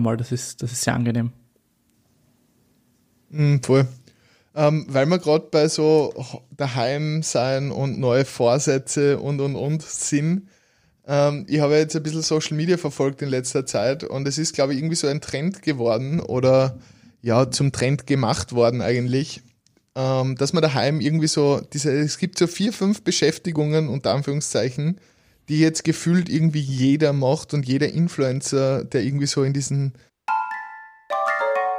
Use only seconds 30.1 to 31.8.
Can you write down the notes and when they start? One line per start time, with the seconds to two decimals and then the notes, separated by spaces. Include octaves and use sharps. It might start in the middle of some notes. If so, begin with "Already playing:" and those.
30.28 G#5 A5 B5 C6 F6
30.51 A6 B6
31.10 D5 E5 G5 C6 D6
31.26 C#6 D#6 F6 A6 A#6 C7
31.39 A4 C#5 A#5 F6
31.55 F#5 C6 C#6 A#6 D#7